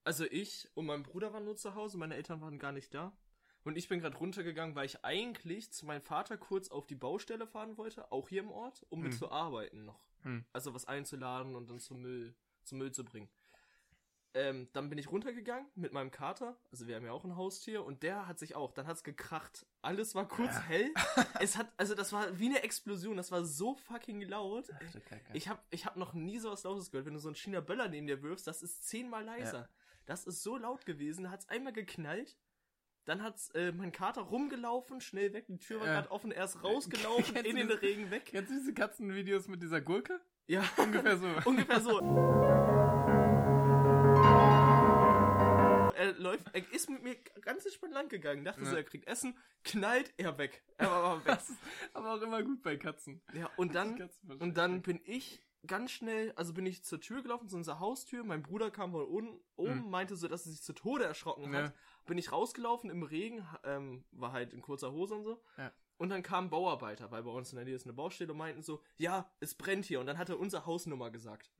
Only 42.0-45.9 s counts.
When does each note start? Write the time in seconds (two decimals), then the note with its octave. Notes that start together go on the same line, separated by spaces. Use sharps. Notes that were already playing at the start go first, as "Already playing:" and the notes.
Already playing: C#2 F4
42.10 C#3
42.16 C5
42.30 C#2
42.42 C#5
42.48 C#2
42.68 C#3 D#5
42.88 C#3
43.07 C#2
43.26 C#2
43.46 C#3
43.65 C#3
43.84 C#3
44.04 C#3
44.16 C6
44.23 C#2 A#5
44.40 C#3 G#5
44.51 A#5
44.62 C#3 C6
44.82 C#2
45.01 G2 C6
45.20 G2
45.39 G2 A#5
45.59 G2